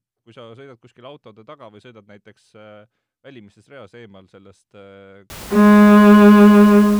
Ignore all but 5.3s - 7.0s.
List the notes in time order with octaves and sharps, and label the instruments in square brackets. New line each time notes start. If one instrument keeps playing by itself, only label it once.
[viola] G#3